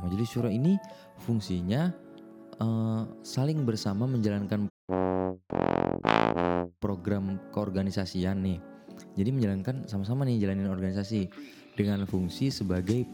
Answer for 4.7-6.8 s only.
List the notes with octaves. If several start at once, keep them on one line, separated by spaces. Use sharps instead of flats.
F#2
F1
A1
F2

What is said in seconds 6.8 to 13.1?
program keorganisasian nih. Jadi menjalankan sama-sama nih jalanin organisasi dengan fungsi sebagai